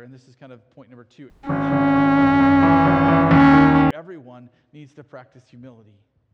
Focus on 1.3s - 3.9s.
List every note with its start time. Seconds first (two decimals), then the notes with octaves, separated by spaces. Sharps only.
1.49 G#1 C#4
1.72 G#1
1.95 G#1
2.17 F#2
2.40 F#2
2.63 E3
2.85 G#1
3.08 E3
3.30 D#2 C#4
3.53 D#3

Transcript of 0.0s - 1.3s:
And this is kind of point number two.